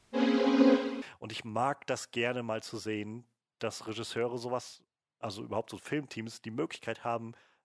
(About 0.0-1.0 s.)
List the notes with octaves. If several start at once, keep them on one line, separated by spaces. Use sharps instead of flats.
A#3 C4 C#4 G#4 B4 C5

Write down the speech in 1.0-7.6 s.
Und ich mag das gerne mal zu sehen, dass Regisseure sowas, also überhaupt so Filmteams, die Möglichkeit haben,